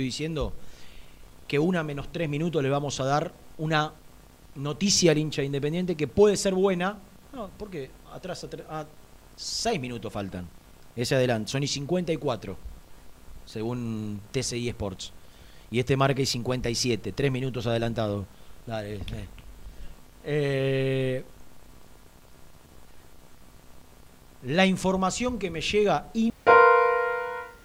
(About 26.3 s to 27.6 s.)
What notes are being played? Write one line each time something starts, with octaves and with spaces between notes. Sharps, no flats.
A#4 B4 F5 C6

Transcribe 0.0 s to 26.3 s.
diciendo? Que una menos tres minutos le vamos a dar una noticia al hincha de Independiente que puede ser buena. No, porque atrás, atr- a seis minutos faltan. Ese adelante, son y 54, según TCI Sports. Y este marca y 57, tres minutos adelantado. Dale, eh. Eh, la información que me llega, y